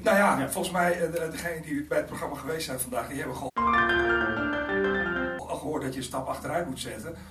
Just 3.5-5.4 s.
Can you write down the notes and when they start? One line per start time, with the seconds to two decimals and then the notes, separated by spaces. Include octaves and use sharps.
3.57 A#3 C6
3.67 D6
3.73 F4 A6
3.78 G6
3.89 F4 G6
3.99 G6
4.05 A#3 F6
4.21 A2 G6
4.36 D4 F6
4.53 D4 G6
4.69 G3 A6
4.84 C4 G6
4.94 A6
5.00 F3
5.06 F6
5.16 C4 G6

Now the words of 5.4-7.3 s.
gehoord dat je een stap achteruit moet zetten